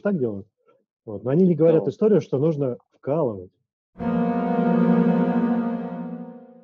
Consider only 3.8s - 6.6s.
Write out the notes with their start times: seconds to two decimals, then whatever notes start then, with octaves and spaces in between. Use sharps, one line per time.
3.98 F3 F#3 G#3 A#3 B3